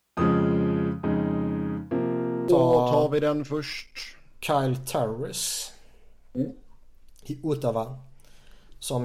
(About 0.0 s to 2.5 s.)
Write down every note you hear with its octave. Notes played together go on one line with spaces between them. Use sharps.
F2 C#3 F3 G#3 D#6
F2 C#3 G#3 D#4
C3 F3 A#3